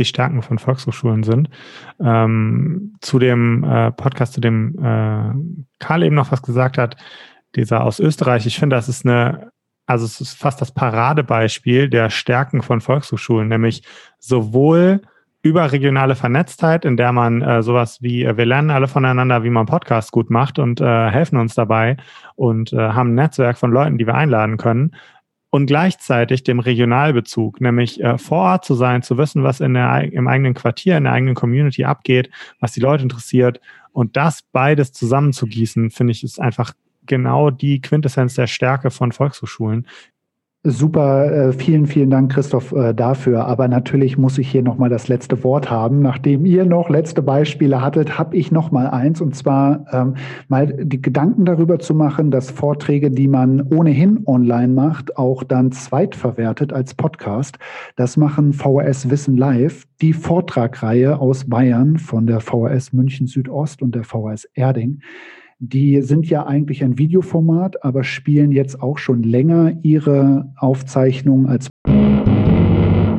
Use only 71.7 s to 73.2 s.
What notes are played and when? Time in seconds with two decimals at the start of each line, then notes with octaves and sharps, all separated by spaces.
71.87 D2 C3 F#3 G#3
72.26 G#2 C3 G3
72.45 G1 E2 F3 A3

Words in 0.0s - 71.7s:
Stärken von Volkshochschulen sind. Ähm, zu dem äh, Podcast, zu dem äh, Karl eben noch was gesagt hat, dieser aus Österreich, ich finde, das ist eine, also es ist fast das Paradebeispiel der Stärken von Volkshochschulen, nämlich sowohl überregionale Vernetztheit, in der man äh, sowas wie, äh, wir lernen alle voneinander, wie man Podcasts gut macht und äh, helfen uns dabei und äh, haben ein Netzwerk von Leuten, die wir einladen können, und gleichzeitig dem Regionalbezug, nämlich äh, vor Ort zu sein, zu wissen, was in der, im eigenen Quartier, in der eigenen Community abgeht, was die Leute interessiert und das beides zusammenzugießen, finde ich, ist einfach genau die Quintessenz der Stärke von Volkshochschulen, Super, äh, vielen, vielen Dank, Christoph, äh, dafür. Aber natürlich muss ich hier nochmal das letzte Wort haben. Nachdem ihr noch letzte Beispiele hattet, habe ich noch mal eins, und zwar ähm, mal die Gedanken darüber zu machen, dass Vorträge, die man ohnehin online macht, auch dann zweitverwertet als Podcast. Das machen VHS Wissen Live, die Vortragreihe aus Bayern von der VHS München Südost und der VHS Erding. Die sind ja eigentlich ein Videoformat, aber spielen jetzt auch schon länger ihre Aufzeichnungen als